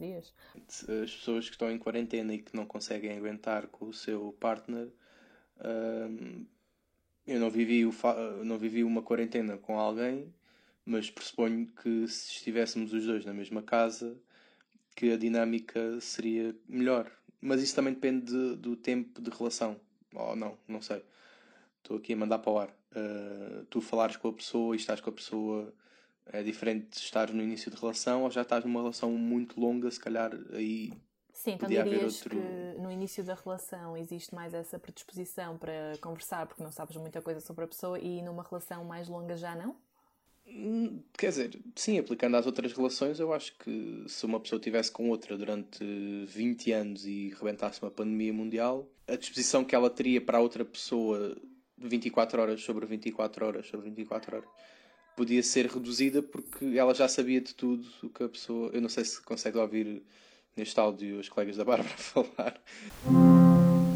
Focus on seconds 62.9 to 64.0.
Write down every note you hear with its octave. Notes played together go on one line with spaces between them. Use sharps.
C#3 F3 C4